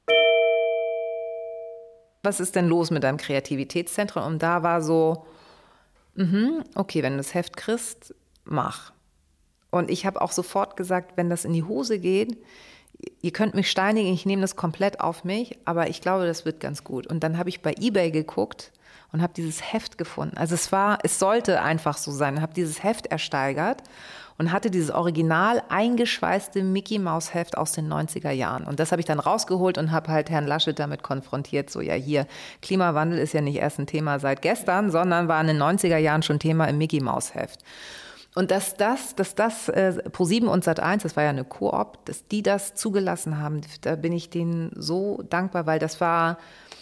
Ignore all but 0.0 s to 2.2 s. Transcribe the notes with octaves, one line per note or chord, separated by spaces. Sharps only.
A#4 E5 D7 G7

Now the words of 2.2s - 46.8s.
Was ist denn los mit deinem Kreativitätszentrum? Und da war so, mh, okay, wenn du das Heft kriegst, mach. Und ich habe auch sofort gesagt, wenn das in die Hose geht, ihr könnt mich steinigen, ich nehme das komplett auf mich, aber ich glaube, das wird ganz gut. Und dann habe ich bei eBay geguckt und habe dieses Heft gefunden. Also es war, es sollte einfach so sein. Habe dieses Heft ersteigert und hatte dieses original eingeschweißte Mickey Maus Heft aus den 90er Jahren. Und das habe ich dann rausgeholt und habe halt Herrn Laschet damit konfrontiert. So, ja, hier, Klimawandel ist ja nicht erst ein Thema seit gestern, sondern war in den 90er Jahren schon Thema im Mickey Maus Heft. Und dass das, dass das äh, Pro7 und Sat1, das war ja eine Koop, dass die das zugelassen haben, da bin ich denen so dankbar, weil das war,